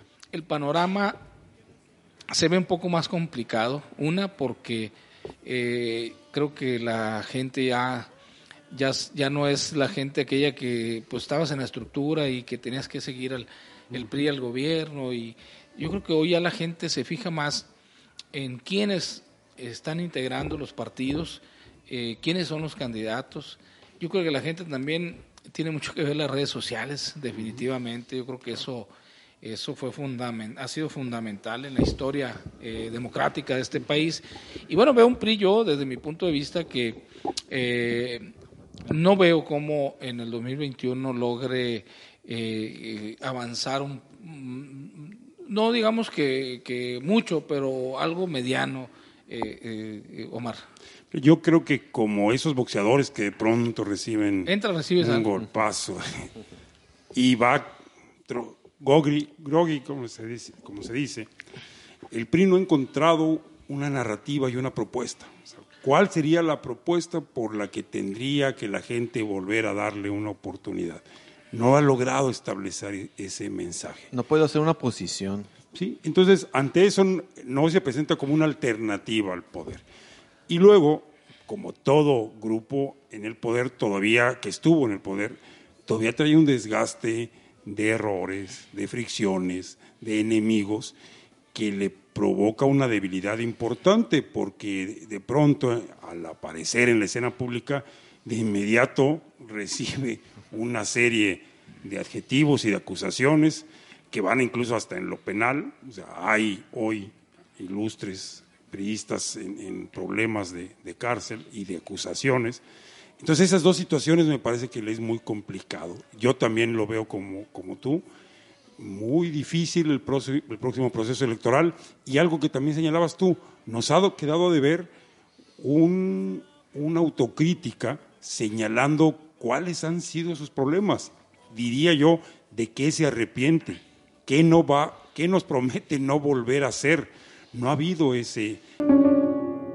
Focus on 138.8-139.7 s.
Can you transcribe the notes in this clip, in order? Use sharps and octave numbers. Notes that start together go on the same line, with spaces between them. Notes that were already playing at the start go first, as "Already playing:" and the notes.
Already playing: D4
C#4
D4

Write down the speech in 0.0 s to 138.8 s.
el panorama se ve un poco más complicado. Una, porque eh, creo que la gente ya, ya, ya no es la gente aquella que pues estabas en la estructura y que tenías que seguir al, el PRI al gobierno. Y yo creo que hoy ya la gente se fija más en quiénes están integrando los partidos, eh, quiénes son los candidatos. Yo creo que la gente también tiene mucho que ver las redes sociales, definitivamente. Yo creo que eso, eso fue fundamen- ha sido fundamental en la historia eh, democrática de este país. Y bueno, veo un PRI yo, desde mi punto de vista, que eh, no veo cómo en el 2021 logre avanzar un, mm, no digamos que, que mucho, pero algo mediano, eh, eh, Omar. Yo creo que como esos boxeadores que de pronto reciben Entra, recibes un algo. golpazo y va gogri- groggy, como se dice, como se dice el PRI no ha encontrado una narrativa y una propuesta. ¿Cuál sería la propuesta por la que tendría que la gente volver a darle una oportunidad? No ha logrado establecer ese mensaje. No puede hacer una posición. ¿Sí? Entonces, ante eso no se presenta como una alternativa al poder. Y luego, como todo grupo en el poder, todavía que estuvo en el poder, todavía trae un desgaste de errores, de fricciones, de enemigos, que le provoca una debilidad importante, porque de pronto, al aparecer en la escena pública, de inmediato recibe una serie de adjetivos y de acusaciones que van incluso hasta en lo penal. O sea, hay hoy ilustres priistas en, problemas de, cárcel y de acusaciones. Entonces esas dos situaciones me parece que le es muy complicado. Yo también lo veo como, como tú, muy difícil el, el próximo proceso electoral y algo que también señalabas tú, nos ha quedado de ver un, una autocrítica señalando cuáles han sido sus problemas. Diría yo, de qué se arrepiente, qué no va, qué nos promete no volver a hacer. No ha habido ese,